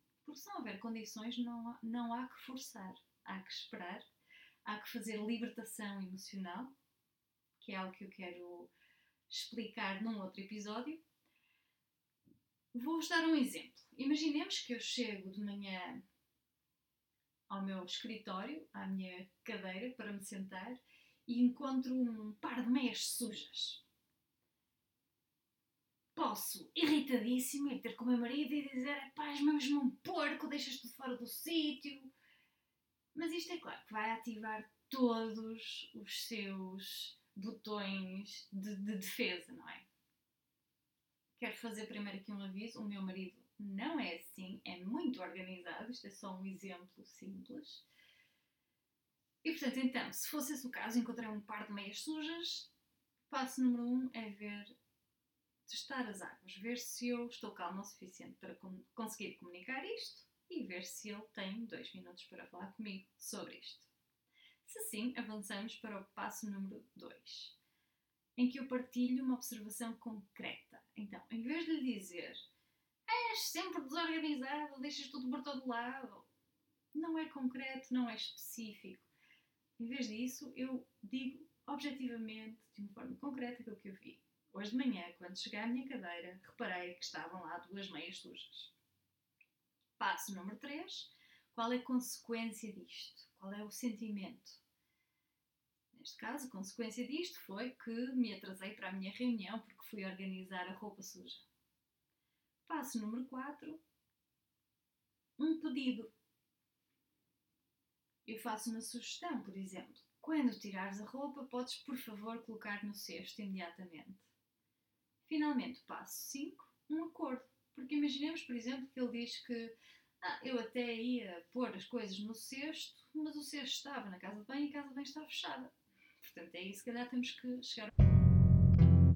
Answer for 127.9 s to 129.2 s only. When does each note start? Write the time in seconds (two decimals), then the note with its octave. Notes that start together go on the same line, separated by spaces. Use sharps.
127.98 F1 G2 B2
128.78 F2 C3 E3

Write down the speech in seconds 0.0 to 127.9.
Porque se não houver condições, não há, não há que forçar, há que esperar, há que fazer libertação emocional, que é algo que eu quero explicar num outro episódio. Vou-vos dar um exemplo. Imaginemos que eu chego de manhã ao meu escritório, à minha cadeira para me sentar e encontro um par de meias sujas posso, irritadíssima, ir ter com o meu marido e dizer: és mesmo um porco, deixas tudo fora do sítio. Mas isto é claro que vai ativar todos os seus botões de, de defesa, não é? Quero fazer primeiro aqui um aviso: o meu marido não é assim, é muito organizado. Isto é só um exemplo simples. E portanto, então, se fosse esse o caso, encontrei um par de meias sujas. Passo número um é ver testar as águas, ver se eu estou calma o suficiente para conseguir comunicar isto e ver se ele tem dois minutos para falar comigo sobre isto. Se sim, avançamos para o passo número 2, em que eu partilho uma observação concreta. Então, em vez de lhe dizer és sempre desorganizado, deixas tudo por todo lado, não é concreto, não é específico. Em vez disso, eu digo objetivamente, de uma forma concreta, aquilo que eu vi. Hoje de manhã, quando cheguei à minha cadeira, reparei que estavam lá duas meias sujas. Passo número 3. Qual é a consequência disto? Qual é o sentimento? Neste caso, a consequência disto foi que me atrasei para a minha reunião porque fui organizar a roupa suja. Passo número 4. Um pedido. Eu faço uma sugestão, por exemplo. Quando tirares a roupa, podes, por favor, colocar no cesto imediatamente. Finalmente, passo 5, um acordo. Porque imaginemos, por exemplo, que ele diz que ah, eu até ia pôr as coisas no cesto, mas o cesto estava na casa de banho e a casa de banho estava fechada. Portanto, é isso, se calhar temos que chegar